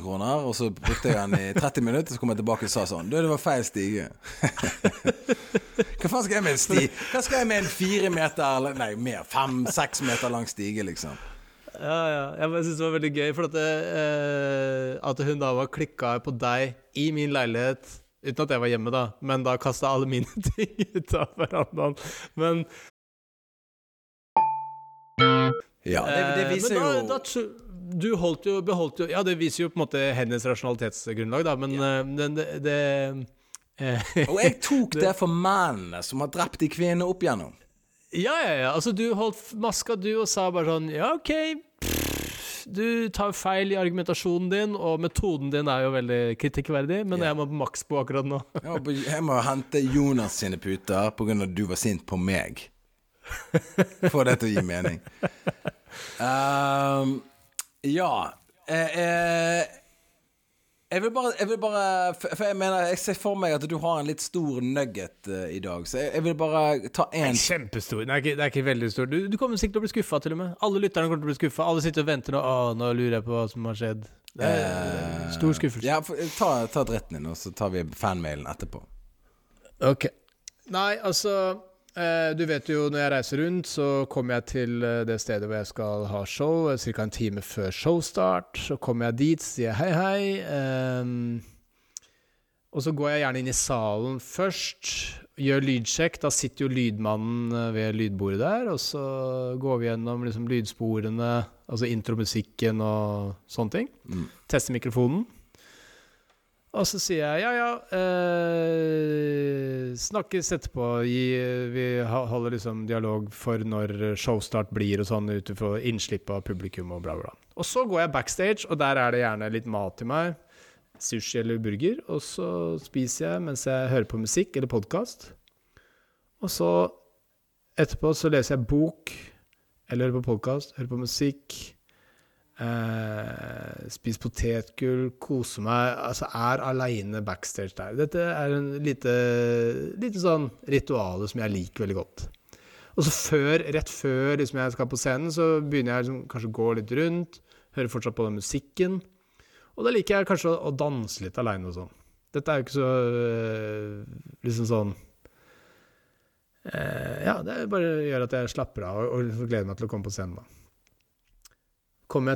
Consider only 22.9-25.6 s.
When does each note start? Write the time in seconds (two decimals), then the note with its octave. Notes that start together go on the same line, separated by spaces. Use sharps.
24.37 A5
25.19 C3 A#4 E6 C#7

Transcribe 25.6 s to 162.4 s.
Ja, det, det eh, men da, jo da, Du holdt jo, beholdt jo Ja, det viser jo på en måte hennes rasjonalitetsgrunnlag, da, men ja. det, det, det eh, Og jeg tok det for mennene som har drept de kvinnene opp igjennom. Ja, ja, ja. Altså, du holdt maska, du, og sa bare sånn Ja, ok. pff, Du tar feil i argumentasjonen din, og metoden din er jo veldig kritikkverdig, men yeah. jeg må på maks på akkurat nå. Jeg må, hente Jonas sine puter pga. at du var sint på meg. Få det til å gi mening. Ehm, ja eh, eh, Jeg vil bare, jeg vil bare For jeg mener Jeg ser for meg at du har en litt stor nugget uh, i dag, så jeg, jeg vil bare ta én Kjempestor. Den er ikke, det er ikke veldig stor. Du, du kommer sikkert til å bli skuffa, til og med. Alle lytterne kommer til å bli skuffa. Alle sitter og venter nå. Å, nå lurer jeg på hva som har skjedd. Det er Eh, stor skuffelse. Ja, for, ta, ta dritten din, og så tar vi fanmailen etterpå. Ok. Nei, altså eh, Du vet jo, når jeg reiser rundt, så kommer jeg til eh, det stedet hvor jeg skal ha show, ca. en time før showstart. Så kommer jeg dit, sier hei, hei. Um, og så går jeg gjerne inn i salen først, gjør lydsjekk. Da sitter jo lydmannen eh, ved lydbordet der, og så går vi gjennom liksom lydsporene, altså intromusikken og sånne ting. Mm. Tester mikrofonen. Og så sier jeg ja, ja, eh, snakkes etterpå. Vi holder liksom dialog for når showstart blir og sånn, ut ifra innslipp av publikum og bla, bla. Og så går jeg backstage, og der er det gjerne litt mat til meg. Sushi eller burger. Og så spiser jeg mens jeg hører på musikk eller podkast. Og så etterpå så leser jeg bok eller hører på podkast, hører på musikk. Eh, spis potetgull, kose meg, altså er aleine backstage der. Dette er en lite, lite sånn rituale som jeg liker veldig godt. Og så før, rett før liksom jeg skal på scenen, så begynner jeg liksom, kanskje å gå litt rundt, hører fortsatt på den musikken. Og da liker jeg kanskje å, å danse litt aleine og sånn. Dette er jo ikke så øh, liksom sånn Eh, ja, det bare gjør at jeg slapper av og, og gleder meg til å komme på scenen. da. Kommer